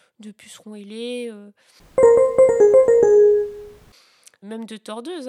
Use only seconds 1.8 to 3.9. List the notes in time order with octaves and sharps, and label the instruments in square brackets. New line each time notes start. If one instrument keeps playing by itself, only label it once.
[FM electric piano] C5
A#4
C5
C5
A#4
G#4
C5
A#4
G#4